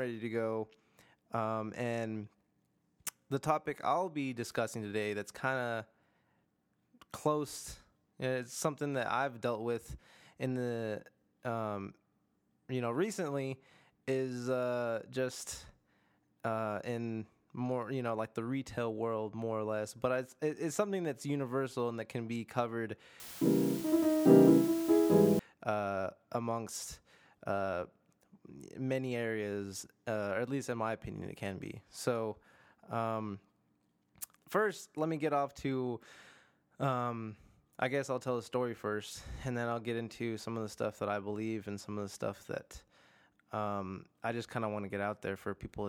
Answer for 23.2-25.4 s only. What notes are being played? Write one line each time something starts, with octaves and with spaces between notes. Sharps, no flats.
C#3 E3 G3 A#3 E4
D#4
E4
D#4
C#3 E3 G3 A#3 D#4 G4
E4
E4
E4 G#4
G#2 E3 G3 E4 G#4